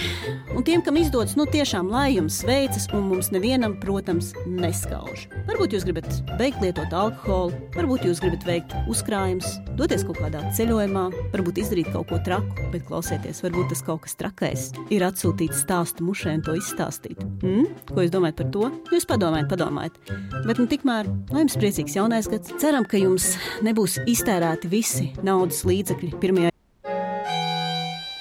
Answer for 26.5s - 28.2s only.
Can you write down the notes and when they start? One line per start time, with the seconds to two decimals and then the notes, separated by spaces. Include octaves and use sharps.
26.85 A#2 F#3 G#3 G#4 C#5
27.26 E3 F#5 G5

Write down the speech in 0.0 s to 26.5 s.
Un tiem, kam izdodas, nu tiešām lai jums veicas, un mums nevienam, protams, neskauž. Varbūt jūs gribat beigt lietot alkoholu, varbūt jūs gribat veikt uzkrājumus, doties kaut kādā ceļojumā, varbūt izdarīt kaut ko traku, bet klausieties, varbūt tas kaut kas trakais ir atsūtīts stāstu mušai un to izstāstīt. Hmm? Ko jūs domājat par to? Jūs padomājiet, padomājiet. Bet nu tikmēr, lai jums priecīgs jaunais gads, ceram, ka jums nebūs iztērēti visi naudas līdzekļi 1.